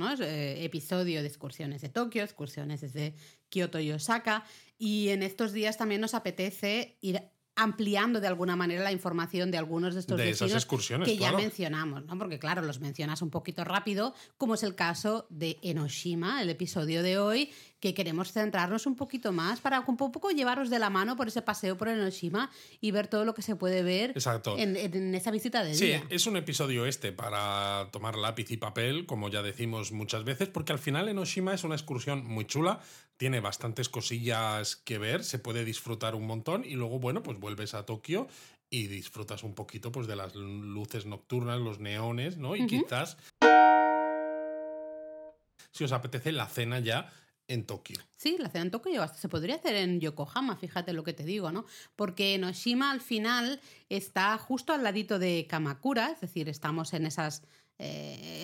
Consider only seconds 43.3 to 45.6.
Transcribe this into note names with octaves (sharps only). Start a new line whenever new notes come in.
D#4 A#4 F#5